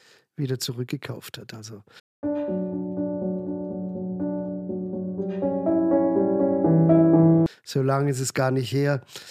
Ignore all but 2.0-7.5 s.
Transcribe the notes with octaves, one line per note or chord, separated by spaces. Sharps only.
D4
F#3
D4
D4
F#3
D4
F#3
F#3
D4
D4
F#3
F#3
G3
C#4
E4
C#4
G3
C#4
E3
E4
E3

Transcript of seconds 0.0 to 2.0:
wieder zurückgekauft hat. Also